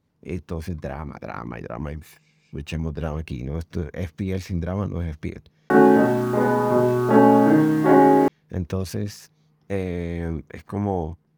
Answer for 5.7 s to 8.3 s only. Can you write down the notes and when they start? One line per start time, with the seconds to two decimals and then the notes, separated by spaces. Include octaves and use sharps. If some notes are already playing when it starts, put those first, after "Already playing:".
Already playing: D#3 A3 C#4 F#4
5.96 B2
6.33 G#3 B3
6.70 B2
7.09 A3 C#4
7.46 D#3
7.84 G#3 C#4 F#4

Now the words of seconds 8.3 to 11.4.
Entonces, eh, es como,